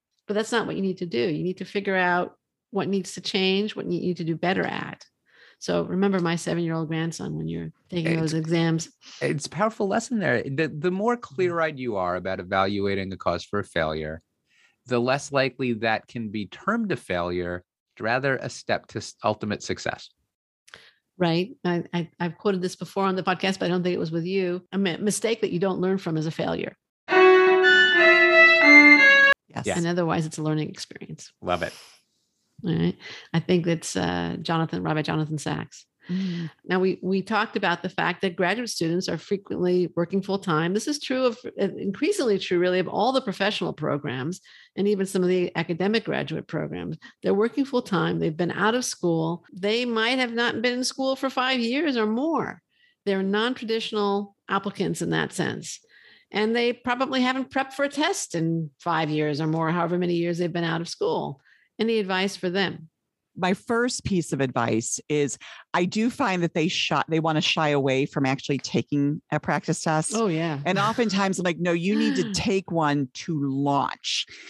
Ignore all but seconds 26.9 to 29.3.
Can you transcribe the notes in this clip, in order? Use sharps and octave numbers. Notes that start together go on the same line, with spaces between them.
E4 F#4
F#6 A6
F4 E5
E5
D4 C7
C#5